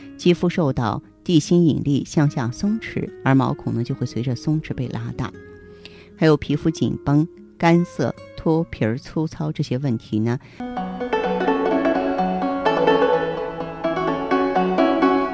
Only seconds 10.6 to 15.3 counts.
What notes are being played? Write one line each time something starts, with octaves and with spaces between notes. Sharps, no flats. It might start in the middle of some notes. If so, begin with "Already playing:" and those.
Already playing: B3
F#3
B3
A4
F#3 B4
F#4
C#4 A4
F#4
C#4 E4
E4
C#4 F#4
F#3
C#4
E3 A4
B4
C#4 A4
B4
E3
E3
E3
E3 E4
F#4
C#4 A4
C#4 F#4
F#3 F#4
C#4 E4
C#4 F#4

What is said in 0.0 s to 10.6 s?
肌肤受到地心引力向下松弛，而毛孔呢就会随着松弛被拉大。还有皮肤紧绷、干涩、脱皮儿粗糙这些问题呢，